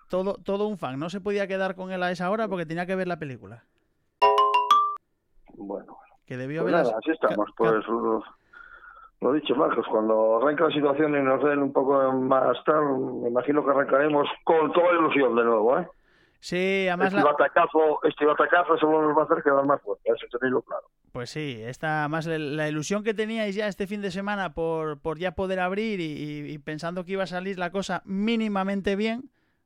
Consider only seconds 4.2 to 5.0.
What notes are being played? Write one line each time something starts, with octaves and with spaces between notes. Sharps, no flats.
G#4 C#5 E5 G5 B5
C6
B5
D6